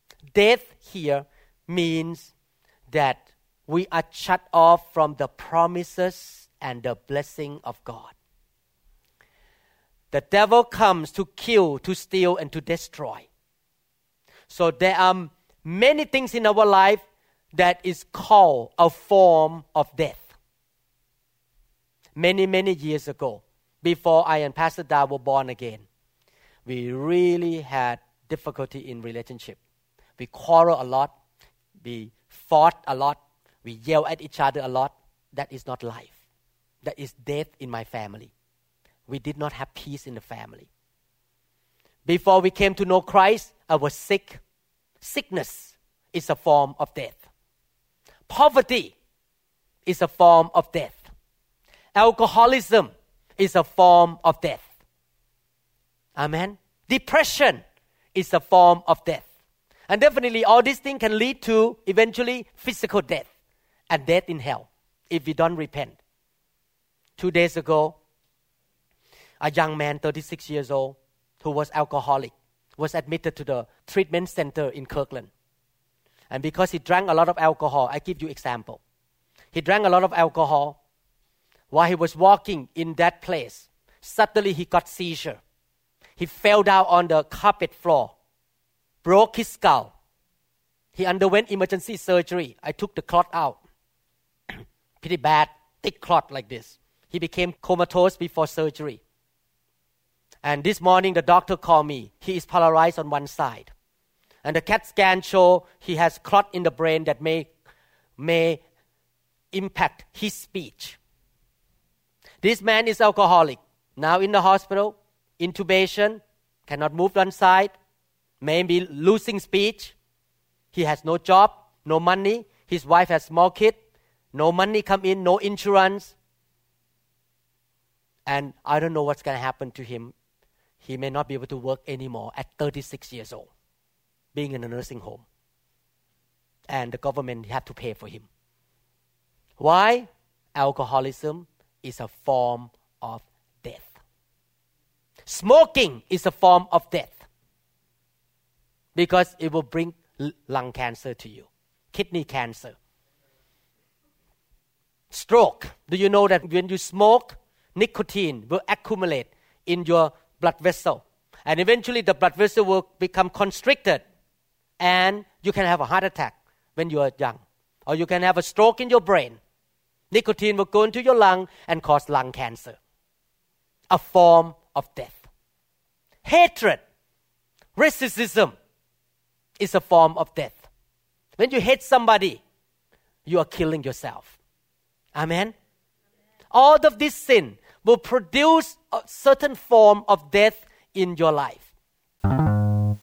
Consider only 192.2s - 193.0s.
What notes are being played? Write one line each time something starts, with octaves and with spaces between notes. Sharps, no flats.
G2
C3
D#3
G#2